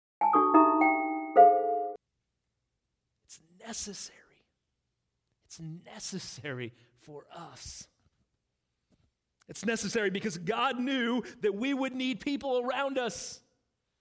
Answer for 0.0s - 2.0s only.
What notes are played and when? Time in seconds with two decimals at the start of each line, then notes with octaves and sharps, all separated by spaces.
0.21 G#5 A5
0.33 D4 F#4 A4 C#6 D#6
0.54 D#4 G4 E5 A#5 D#6
0.81 G5
1.36 G#4 A4 C5 F5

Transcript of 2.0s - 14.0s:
It's necessary. It's necessary for us. It's necessary because God knew that we would need people around us